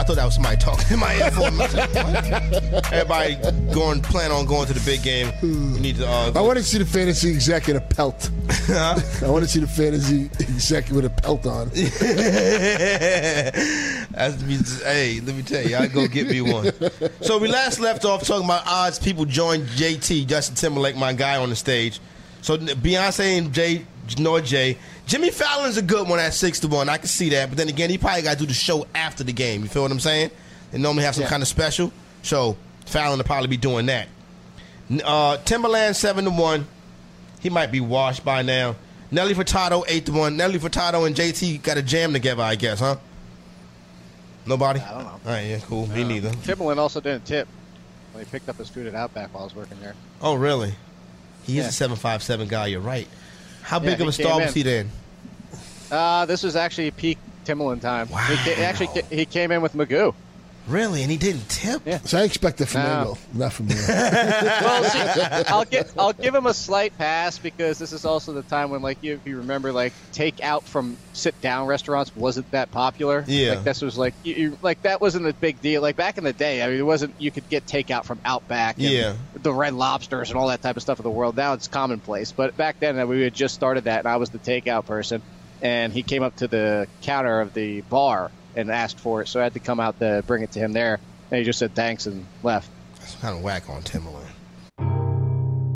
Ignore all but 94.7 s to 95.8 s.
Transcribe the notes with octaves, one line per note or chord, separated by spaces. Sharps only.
G2 C3 G#3 A#3 E4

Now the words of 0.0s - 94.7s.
thought that was somebody talking in my earphone. everybody going, plan on going to the big game. You need to, uh, I want to see the fantasy exec in a pelt. I want to see the fantasy exec with a pelt on. That's me. Hey, let me tell you, I go get me one. So we last left off talking about odds. People join JT Justin Timberlake, my guy on the stage. So Beyonce and Jay, Noah Jay, Jimmy Fallon's a good one at six to one. I can see that, but then again, he probably got to do the show after the game. You feel what I'm saying? They normally have some Yeah. kind of special, so Fallon will probably be doing that. Uh, Timbaland seven to one. He might be washed by now. Nelly Furtado eight to one. Nelly Furtado and JT got a jam together, I guess, huh? Nobody. I don't know. All right, yeah, cool. Me neither. Timbaland also didn't tip when he picked up his food at Outback while I was working there. Oh, really? He is a seven five seven guy. You're right. How Yeah, big of a star was in. he then? Uh, this was actually peak Timbaland time. He, ca- actually ca- he came in with Magoo. Really? And he didn't tip? Yeah. So I expect that from No. Engel, not from you. well, see, I'll give I'll give him a slight pass because this is also the time when, like, you, if you remember, like, takeout from sit down restaurants wasn't that popular. Yeah. like this was like you, you like that wasn't a big deal. Like back in the day, I mean, it wasn't. You could get takeout from Outback, and Yeah. the Red Lobsters and all that type of stuff of the world. Now it's commonplace, but back then uh, we had just started that, and I was the takeout person, and he came up to the counter of the bar and asked for it, so I had to come out to bring it to him there, and he just said thanks and left. That's kind of whack on Timbaland.